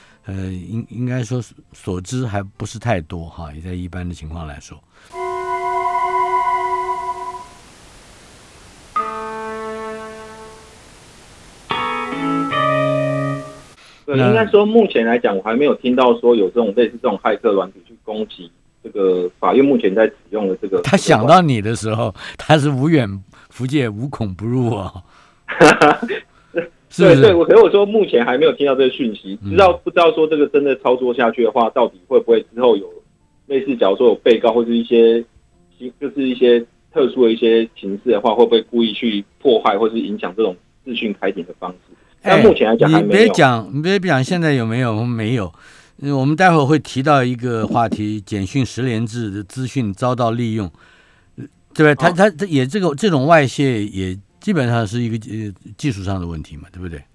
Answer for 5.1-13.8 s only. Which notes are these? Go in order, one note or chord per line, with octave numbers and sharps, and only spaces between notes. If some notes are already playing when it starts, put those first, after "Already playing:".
F#4 F5 B5 C6
A3 D#6
B3 G#4 A4 A#5 C#6
E3 C#4 A4
C#3 D5 D#5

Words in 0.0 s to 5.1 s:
呃，应应该说所知还不是太多哈，也在一般的情况来说，